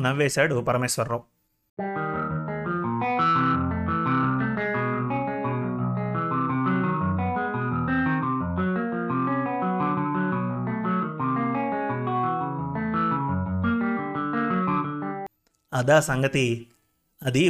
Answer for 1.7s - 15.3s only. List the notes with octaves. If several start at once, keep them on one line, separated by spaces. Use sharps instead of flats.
G3
D#3
D#2
D#2
G#3
F3
A#2
B3
E3
C3
F2
A3
E3
C3
C2
A3
G#3
B2
C2
C#4
G#3
B2
B1
B1
G#3
E3
C3
C3
F#3
D#3
F#2
B3
G#3
B2
E2
C4
D#3
C3
F2
F#3
A#3
F3
C3
C#4
B3
F#3
D3
D3
F#3
B2
B1
A3
F#3
D#3
C3
A#3
C#4
G#3
B2
F#4
E3
C#3
E2
A3
E3
C#3
F#2
F#2
A#3
G3
D3
D3
A#3
F#3
D3
D3
G3